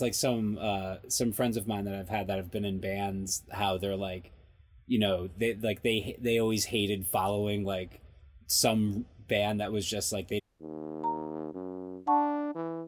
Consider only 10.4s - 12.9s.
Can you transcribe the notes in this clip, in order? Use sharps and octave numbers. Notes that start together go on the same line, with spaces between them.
D#2
A#5
F#2
D4 F#5 A5 C#6
E3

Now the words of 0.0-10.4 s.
like some uh some friends of mine that I've had that have been in bands how they're like you know, they like they they always hated following like some band that was just like they